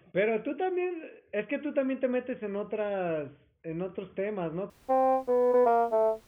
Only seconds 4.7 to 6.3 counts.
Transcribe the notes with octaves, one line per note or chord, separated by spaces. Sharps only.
C4
B3
B3
A#3
A3